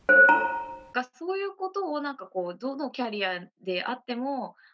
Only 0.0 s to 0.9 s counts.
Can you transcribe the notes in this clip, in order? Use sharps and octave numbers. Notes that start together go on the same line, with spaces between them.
C5
A#5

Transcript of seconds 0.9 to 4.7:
かそういうことをなんかこう、どのキャリアであっても、